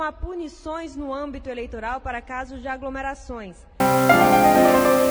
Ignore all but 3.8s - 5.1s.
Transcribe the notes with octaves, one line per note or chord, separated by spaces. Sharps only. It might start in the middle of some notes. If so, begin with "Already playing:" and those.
Already playing: C3 G3 C4 G5
F3 G#3 D4 F5
G5
G5
D#5
F3 C4 D#5
D5
C5
D5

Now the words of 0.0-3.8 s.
há punições no âmbito eleitoral para casos de aglomerações.